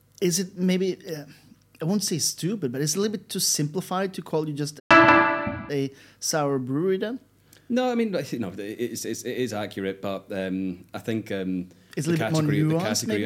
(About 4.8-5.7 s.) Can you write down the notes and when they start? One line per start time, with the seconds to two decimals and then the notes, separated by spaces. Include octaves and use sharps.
4.91 D4 E4
5.08 D4 E4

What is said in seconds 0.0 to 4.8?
is it maybe uh, I won't say stupid, but it's a little bit too simplified to call you just